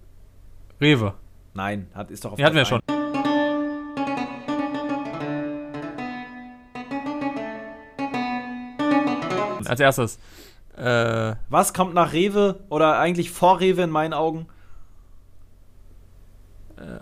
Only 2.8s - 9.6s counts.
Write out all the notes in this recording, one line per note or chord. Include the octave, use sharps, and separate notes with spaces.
D4
C#4
D4
C#4
C#4
B3
D4
C#4
D4
C#4
A3
E3
D3
D3
E3
B3
B3
C#4
D4
C#4
A3
C#4
B3
D4
C#4
B3
E3
F#3
G#3